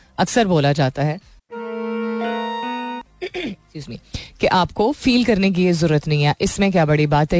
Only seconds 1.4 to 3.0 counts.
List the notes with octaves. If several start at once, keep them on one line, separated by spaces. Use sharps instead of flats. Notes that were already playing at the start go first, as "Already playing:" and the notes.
A3 A#4
B4 F5 A#5
B3